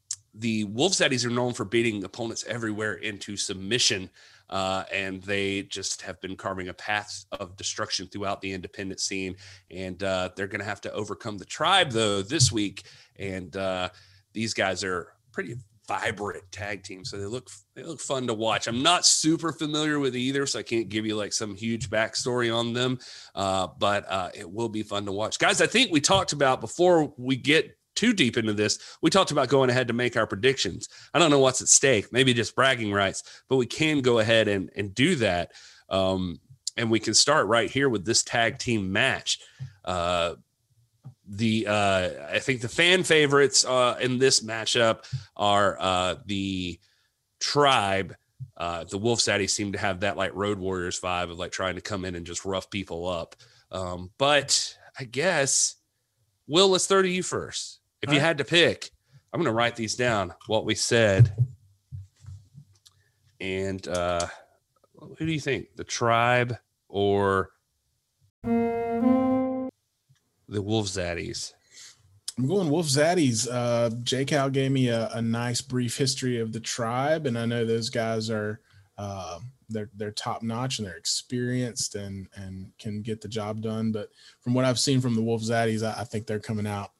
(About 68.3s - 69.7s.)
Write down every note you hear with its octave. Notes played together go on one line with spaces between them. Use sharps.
A#3
C4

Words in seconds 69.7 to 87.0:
the Wolf Zaddies? I'm going Wolf Zaddies. Uh, J Cal gave me a, a, nice brief history of the tribe, and I know those guys are uh, they're they're top notch and they're experienced and and can get the job done. But from what I've seen from the Wolf Zaddies, I, I think they're coming out